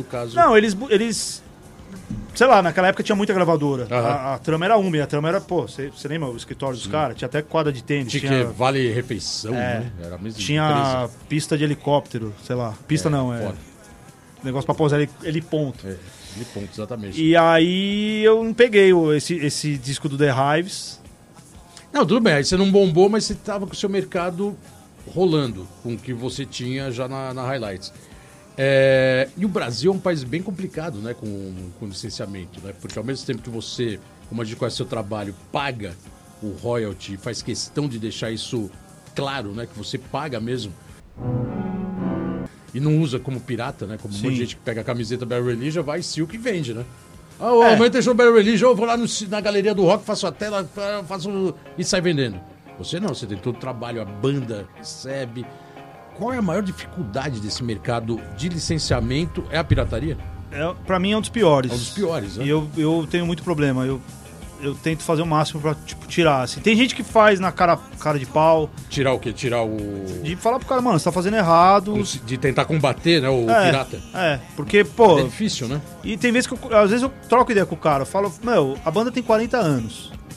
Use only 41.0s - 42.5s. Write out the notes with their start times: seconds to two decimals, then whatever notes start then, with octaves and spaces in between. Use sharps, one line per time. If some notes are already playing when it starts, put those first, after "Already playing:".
41.16 A1 D2 B2
41.46 F#3 G#3
41.96 F#2 C3 E3 F3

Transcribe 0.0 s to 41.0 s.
caso. Não, eles. eles sei lá, naquela época tinha muita gravadora. Aham. A, a trama era uma, e a trama era, pô, você lembra o escritório dos caras? Tinha até quadra de tênis. tinha, Tinha, que vale refeição, É. né? Era a mesma tinha empresa. pista de helicóptero, sei lá. Pista não, é. foda. Negócio pra pousar ele, ele ponto. É, ponto, exatamente. E aí eu não peguei esse, esse disco do The Hives. Não, tudo bem, aí você não bombou, mas você tava com o seu mercado rolando, com o que você tinha já na, na Highlights. É, e o Brasil é um país bem complicado, né, com, com licenciamento, né? Porque ao mesmo tempo que você, como a gente conhece seu trabalho, paga o royalty, faz questão de deixar isso claro, né? Que você paga mesmo